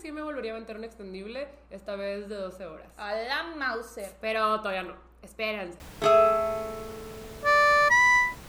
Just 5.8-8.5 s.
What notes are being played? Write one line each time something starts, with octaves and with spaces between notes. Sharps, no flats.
A3 G#4 E5
D5
B5